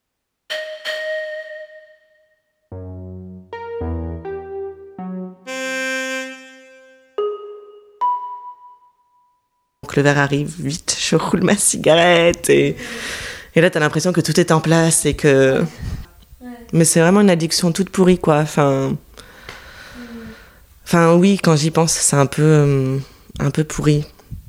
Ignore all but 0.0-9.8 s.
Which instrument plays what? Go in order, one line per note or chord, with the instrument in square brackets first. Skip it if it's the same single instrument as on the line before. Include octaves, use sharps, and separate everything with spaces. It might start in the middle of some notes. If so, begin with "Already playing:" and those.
[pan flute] D#5
D#5
[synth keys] F#2
A#4
E2
G4
F#3
[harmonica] C4
[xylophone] G#4
B5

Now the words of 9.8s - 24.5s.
que le verre arrive, vite, je roule ma cigarette, et, et là t'as l'impression que tout est en place, et que... Mais c'est vraiment une addiction toute pourrie, quoi, enfin... Enfin, oui, quand j'y pense, c'est un peu, un peu pourri.